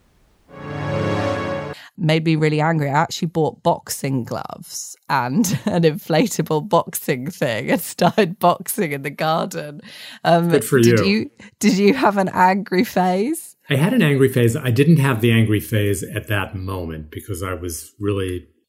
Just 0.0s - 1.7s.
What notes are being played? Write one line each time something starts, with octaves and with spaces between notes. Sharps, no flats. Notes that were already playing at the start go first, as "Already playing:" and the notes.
F2 G#2 D3 C#5